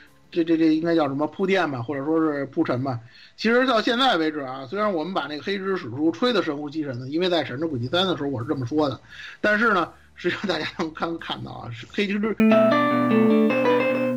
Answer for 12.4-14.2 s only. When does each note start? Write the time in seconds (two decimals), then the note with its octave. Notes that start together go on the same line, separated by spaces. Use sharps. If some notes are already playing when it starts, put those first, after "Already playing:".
Already playing: A3
12.51 B2 E5
12.71 D4 D5
12.91 B2
13.11 A3
13.30 D4
13.50 B2 C5
13.65 D4 B4
13.80 C5
13.89 B2
13.95 C5